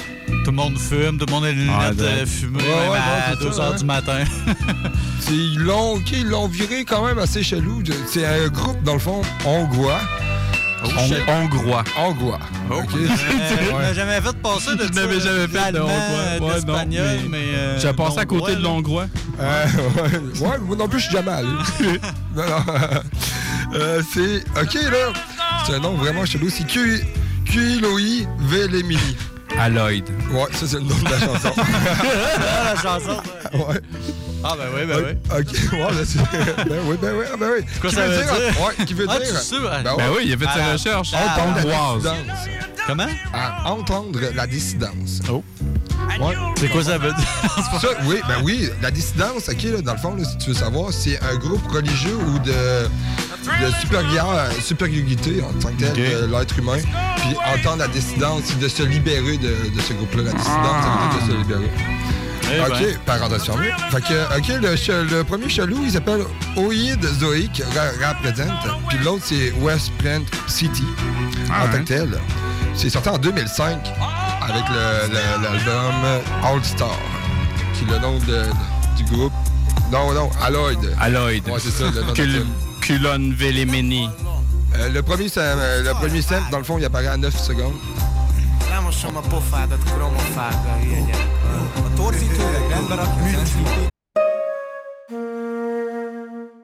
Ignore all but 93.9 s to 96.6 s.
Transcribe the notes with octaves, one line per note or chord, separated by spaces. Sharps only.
C#5 D#5
A#3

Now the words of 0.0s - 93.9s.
tout le monde fume, tout le monde a Ah, lunettes ouais. euh, fumées, Ouais, ouais, à non, c'est 2 ça, h hein. du matin. L'ont, ils l'ont viré quand même assez chelou. C'est un groupe, dans le fond, hongrois. On- hongrois. Hongrois. OK? Euh, Ouais. Jamais fait passer de Je n'avais jamais fait de hongrois. Ouais, non, d'espagnol, mais mais... euh, J'ai passé à côté de l'hongrois. Euh, ouais, ouais, moi non plus, je suis jamais allé. non, non. Euh, c'est. Ok, là. C'est un nom vraiment chelou. C'est Q- Kuiloi Velemini. Alloyd. Ouais, ça, c'est le nom de la chanson. Ah, la chanson. ouais. Ah, ben oui, ben oui. Ok, ouais, c'est. Ben oui, ben oui, ah, ben oui. quoi Qui ça veut dire? Ouais, qui veut Ah, dire? tu? Ben, Ben ouais. oui, il a fait ses Ah, recherches. ah, Entendre la dissidence. Comment? À entendre la dissidence. Oh. Ouais. C'est quoi ça veut dire? Ça, oui, ben oui, la dissidence, ok, là, dans le fond, là, si tu veux savoir, c'est un groupe religieux ou de, de supérieur, supériorité en tant que tel, de l'être humain. Puis entendre la dissidence, de se libérer de, de ce groupe-là. La dissidence, ça veut dire de se libérer. Eh ok, ben. parenthèse fermée. Fait que, ok, le, le premier chelou, il s'appelle Oïd Ra- Represent. Puis l'autre, c'est West Plant City, Ah en tant ouais. que tel. C'est sorti en 2005 avec le- le- l'album All Star, qui est le nom de- du groupe. Non, non, Alloyd. Alloyd. Ouais, c'est ça, le nom de. Culon. Euh, le premier, ça- euh, le premier sample, dans le fond, il apparaît à 9 secondes.